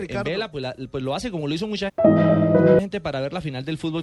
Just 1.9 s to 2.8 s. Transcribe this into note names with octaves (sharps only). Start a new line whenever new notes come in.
E5
G#2 E3 D#5
D#5
D#3 F#3 B4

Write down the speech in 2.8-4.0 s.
gente para ver la final del fútbol